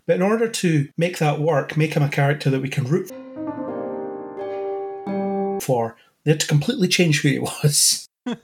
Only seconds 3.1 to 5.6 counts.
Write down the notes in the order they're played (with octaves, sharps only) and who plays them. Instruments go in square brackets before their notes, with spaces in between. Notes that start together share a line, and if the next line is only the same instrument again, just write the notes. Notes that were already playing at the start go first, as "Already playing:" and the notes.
Already playing: [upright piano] C4
D#4
D4
C4
[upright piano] A#3 [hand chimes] G4 D5 G5
[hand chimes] G4 D5 G5
[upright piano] G3 [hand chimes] G4 D5 G5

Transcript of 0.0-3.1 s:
But in order to make that work, make him a character that we can root